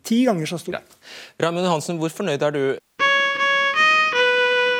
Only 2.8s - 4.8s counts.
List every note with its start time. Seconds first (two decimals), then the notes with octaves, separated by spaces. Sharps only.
3.00 C#5
3.38 C#5
3.76 D#5
4.15 B4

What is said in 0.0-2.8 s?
Ti ganger så stor. Raymond Hansen, hvor fornøyd er du